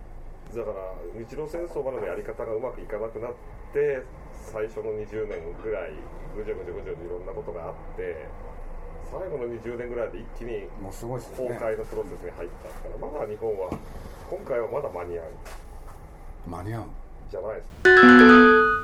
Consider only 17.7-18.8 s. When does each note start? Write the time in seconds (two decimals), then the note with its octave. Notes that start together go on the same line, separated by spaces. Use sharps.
17.85 F#4 F#6 A6
17.97 E6 G#6
18.03 B3
18.09 F#6
18.19 A4 G#6
18.29 D#6 F#6